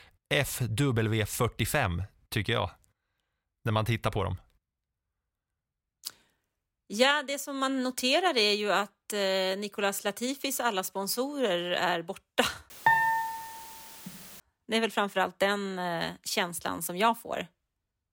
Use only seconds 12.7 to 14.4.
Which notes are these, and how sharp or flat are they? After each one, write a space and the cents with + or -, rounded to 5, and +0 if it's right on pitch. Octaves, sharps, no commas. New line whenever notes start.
A5 +40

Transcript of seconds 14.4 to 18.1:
Det är väl framförallt den eh, känslan som jag får